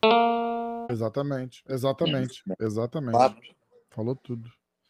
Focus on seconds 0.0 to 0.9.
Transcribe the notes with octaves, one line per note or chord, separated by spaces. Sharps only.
A3
A#3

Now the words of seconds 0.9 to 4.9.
Exatamente, exatamente, exatamente. Claro. Falou tudo.